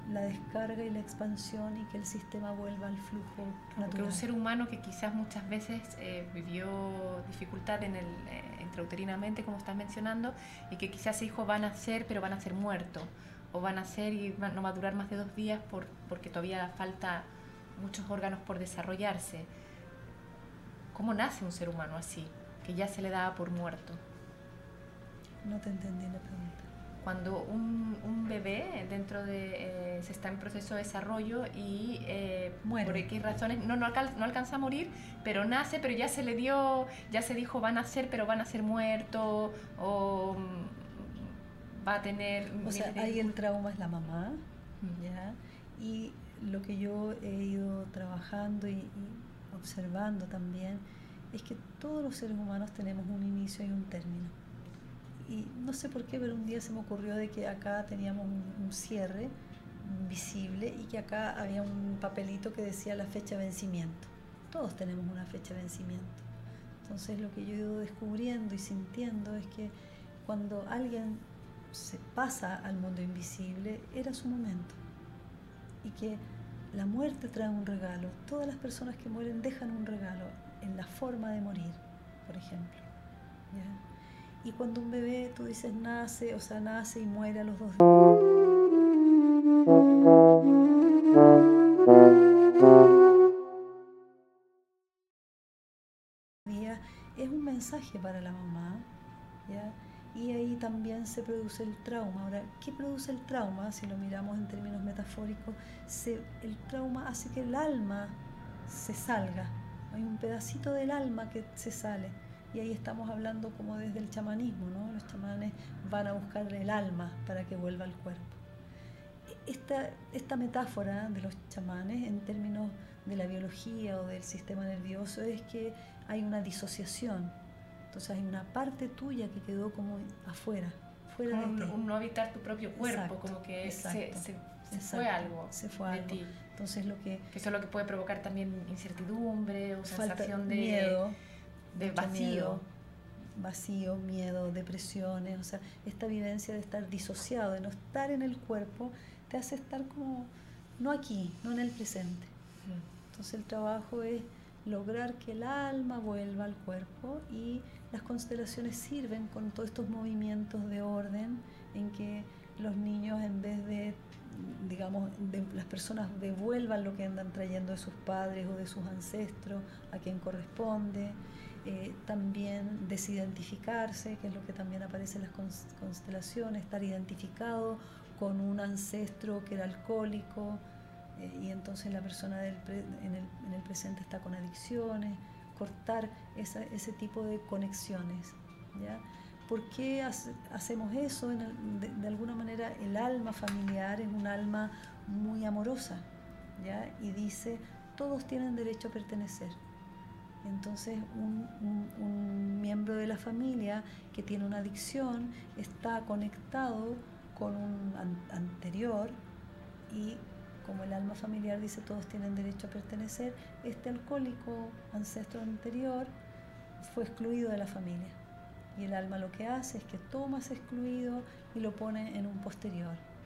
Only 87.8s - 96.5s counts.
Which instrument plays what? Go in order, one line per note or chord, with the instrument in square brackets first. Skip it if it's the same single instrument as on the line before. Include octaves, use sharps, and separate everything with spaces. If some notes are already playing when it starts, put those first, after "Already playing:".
Already playing: [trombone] F3
[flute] F4
F#4
G#4
G4
F#4
E4
D#4
D4
D4
[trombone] E3 [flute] C#4
[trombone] E3
[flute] C#4
D4
E4
D#4
D#4
[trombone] D3 [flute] E4
[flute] F#4
[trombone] B2 [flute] F4
[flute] F4
[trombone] C3 [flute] F#4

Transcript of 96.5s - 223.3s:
días, es un mensaje para la mamá. Y ahí también se produce el trauma. Ahora, ¿qué produce el trauma? Si lo miramos en términos metafóricos, se, el trauma hace que el alma se salga. Hay un pedacito del alma que se sale. Y ahí estamos hablando como desde el chamanismo, ¿no? Los chamanes van a buscar el alma para que vuelva al cuerpo. Esta, esta metáfora de los chamanes en términos de la biología o del sistema nervioso es que hay una disociación. Entonces hay una parte tuya que quedó como afuera, fuera de ti. no habitar tu propio cuerpo, como que se, fue algo se fue de ti. Entonces lo que, eso es lo que puede provocar también incertidumbre o sensación de miedo, de vacío. vacío, miedo, depresiones, o sea, esta vivencia de estar disociado, de no estar en el cuerpo, te hace estar como no aquí, no en el presente. Entonces el trabajo es lograr que el alma vuelva al cuerpo y las constelaciones sirven con todos estos movimientos de orden en que los niños en vez de digamos, las personas devuelvan lo que andan trayendo de sus padres o de sus ancestros a quien corresponde, eh, también desidentificarse, que es lo que también aparece en las constelaciones, estar identificado con un ancestro que era alcohólico, eh, y entonces la persona en, el, en, el, presente está con adicciones, cortar ese tipo de conexiones. ¿ya? ¿Por qué hacemos eso? De, alguna manera el alma familiar es un alma muy amorosa ¿ya? y dice, todos tienen derecho a pertenecer. Entonces un miembro de la familia que tiene una adicción está conectado con un anterior y como el alma familiar dice todos tienen derecho a pertenecer, este alcohólico ancestro anterior fue excluido de la familia. Y el alma lo que hace es que toma ese excluido y lo pone en un posterior.